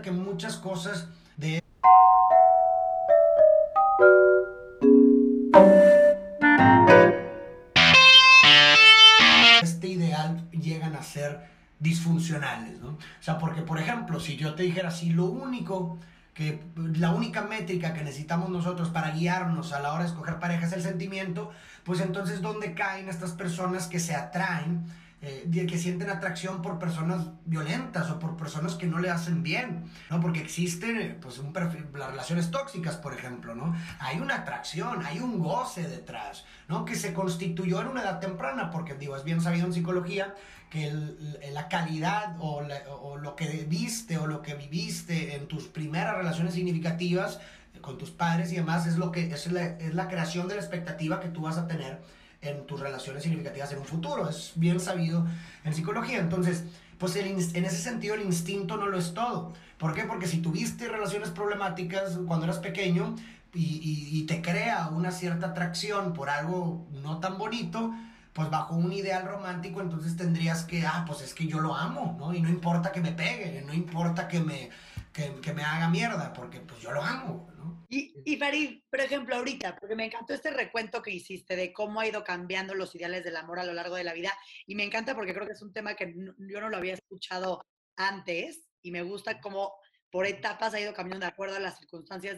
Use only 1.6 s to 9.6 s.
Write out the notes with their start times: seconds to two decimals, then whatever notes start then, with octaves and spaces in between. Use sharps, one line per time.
1.84 F#5 A#5 C6
2.30 E5 F#5
3.09 D5 E5
3.37 D5 D#5
3.76 G5 D#6
3.99 F#4 B4 D5 F6
4.82 B3 C#4 G#4
5.54 F#3 G3 D#4 D5
6.41 A#3 D4
6.58 A#1 G#2 C4 A#5
6.87 F3 D#4 G4 B4 C#5
7.77 E2
7.94 C5
8.44 D3
8.75 A4
9.20 D#2
9.42 A#3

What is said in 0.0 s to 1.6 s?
que muchas cosas de